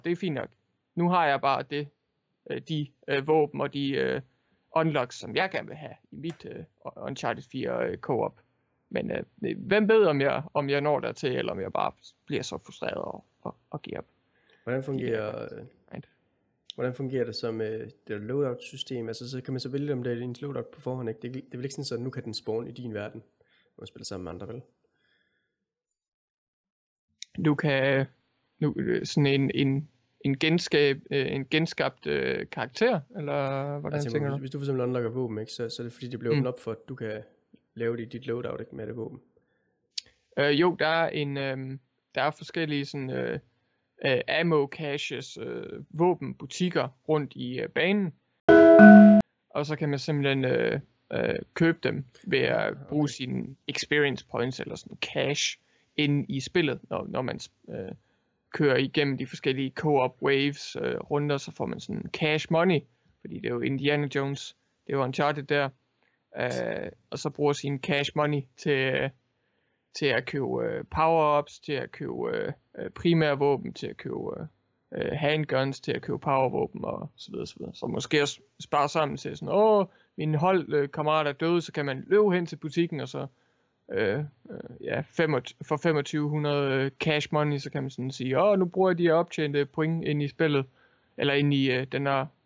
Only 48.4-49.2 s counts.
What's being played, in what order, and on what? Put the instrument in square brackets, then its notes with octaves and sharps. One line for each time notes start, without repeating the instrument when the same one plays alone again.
[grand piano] E4 [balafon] G#4
[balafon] G#3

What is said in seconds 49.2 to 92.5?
og så kan man simpelthen øh, øh, købe dem ved at bruge okay. sine experience points eller sådan cash ind i spillet, når, når man øh, kører igennem de forskellige co-op waves øh, runder, så får man sådan cash money, fordi det er jo Indiana Jones, det er jo Uncharted der, øh, og så bruger sin cash money til, til at købe øh, power-ups, til at købe øh, primære våben, til at købe øh, øh, handguns til at købe powervåben og så videre, så videre. Så måske også spare sammen til sådan, åh, min holdkammerat øh, er døde, så kan man løbe hen til butikken og så øh, øh, ja, 25, for 2500 øh, cash money, så kan man sådan sige, åh, nu bruger jeg de her optjente point ind i spillet, eller ind i øh, den her